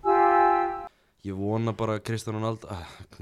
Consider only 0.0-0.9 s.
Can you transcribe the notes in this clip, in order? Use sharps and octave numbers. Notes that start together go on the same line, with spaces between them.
F4 G4 G#5 E6